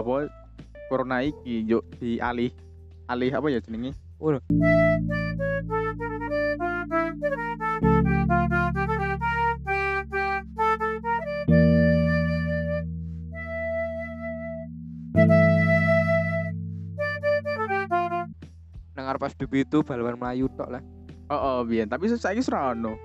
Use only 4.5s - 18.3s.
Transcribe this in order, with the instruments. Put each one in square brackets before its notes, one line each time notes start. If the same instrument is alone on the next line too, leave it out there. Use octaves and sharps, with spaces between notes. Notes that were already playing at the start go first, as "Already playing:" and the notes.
Already playing: [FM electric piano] A1 A2 E3 A3 D4
[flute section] E5
D5
C#5
A4
A#4
A4
A#4
D5
F4
E4
D5
C#5
A#4
A4
[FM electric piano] C#2 C#3 F3 A3 [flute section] A4
[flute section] G4
F4
F4
G4
A4
G4
A#4
G4
G4
A4
A4
A#4
E5
D5
[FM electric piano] E2 E3 A#3 [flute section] D5
[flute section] E5
[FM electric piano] G2 E3 A3 [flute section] E5
[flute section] E5
D5
D5
D5
A4
G4
F4
F4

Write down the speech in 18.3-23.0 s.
Nang arep PSBB itu balapan melayu tok lah. Oh, oh biyen, tapi saiki ora ono.